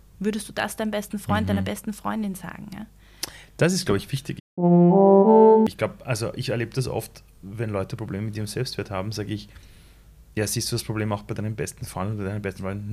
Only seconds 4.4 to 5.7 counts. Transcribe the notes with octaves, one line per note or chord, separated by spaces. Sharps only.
F3
G3
A3